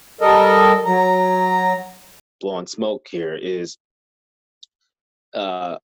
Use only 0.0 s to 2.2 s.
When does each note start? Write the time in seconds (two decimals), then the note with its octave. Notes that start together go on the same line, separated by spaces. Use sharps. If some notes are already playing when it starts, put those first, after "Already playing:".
0.21 G3 A4 A#4 D#5
0.85 F#3 A#5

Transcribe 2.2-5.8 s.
blowing smoke here is uh,